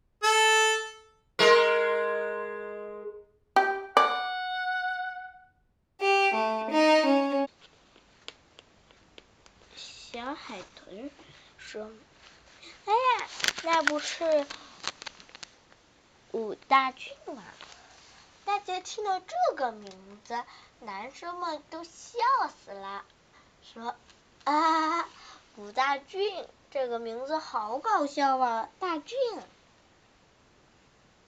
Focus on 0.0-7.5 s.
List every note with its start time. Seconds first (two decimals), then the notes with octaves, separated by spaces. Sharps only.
0.23 A4
1.39 G#3 A#4
3.56 G4
3.97 D5 F#5
6.02 G4
6.33 A3
6.71 D#4
7.06 C#4